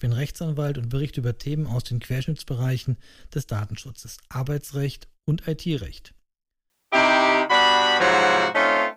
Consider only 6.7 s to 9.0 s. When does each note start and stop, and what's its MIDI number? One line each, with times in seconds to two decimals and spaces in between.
6.93 7.41 48
6.93 7.41 63
6.93 7.41 64
6.93 7.41 67
7.50 7.98 43
7.50 7.98 59
7.50 7.98 62
7.50 7.98 66
7.50 7.98 83
8.00 8.46 44
8.00 8.46 48
8.00 8.46 53
8.00 8.46 54
8.00 8.46 64
8.00 8.46 66
8.55 8.85 57
8.55 8.85 60
8.55 8.85 61
8.55 8.85 63
8.55 8.85 65